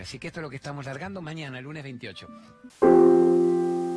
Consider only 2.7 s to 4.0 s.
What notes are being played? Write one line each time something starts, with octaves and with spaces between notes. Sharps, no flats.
F3 C4 G4 C5